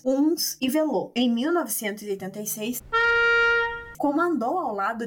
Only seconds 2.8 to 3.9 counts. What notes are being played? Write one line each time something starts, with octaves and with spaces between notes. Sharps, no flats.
A#4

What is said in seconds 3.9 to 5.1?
comandou ao lado